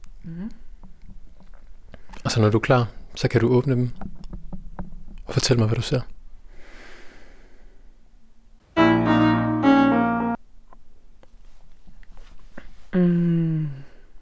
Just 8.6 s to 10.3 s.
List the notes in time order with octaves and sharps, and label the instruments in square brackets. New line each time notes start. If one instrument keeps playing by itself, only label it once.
[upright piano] A#1 [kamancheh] E4
[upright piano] A#2 [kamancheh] D#4
[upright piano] D#4
[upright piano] A#1 [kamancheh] C#4
[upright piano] A#3
A#3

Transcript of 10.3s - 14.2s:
Mm.